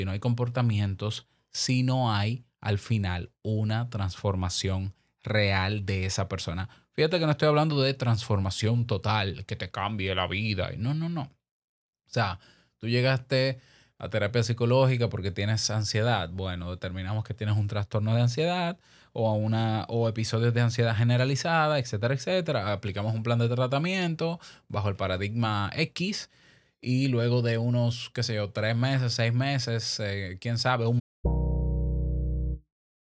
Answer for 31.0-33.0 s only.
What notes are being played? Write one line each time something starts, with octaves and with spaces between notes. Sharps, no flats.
B1 D#3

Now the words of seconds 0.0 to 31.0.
no hay comportamientos, si no hay al final una transformación real de esa persona. Fíjate que no estoy hablando de transformación total, que te cambie la vida. No, no, no. O sea, tú llegaste a terapia psicológica porque tienes ansiedad. Bueno, determinamos que tienes un trastorno de ansiedad o, una, o episodios de ansiedad generalizada, etcétera, etcétera. Aplicamos un plan de tratamiento bajo el paradigma X y luego de unos, qué sé yo, tres meses, seis meses, eh, quién sabe, un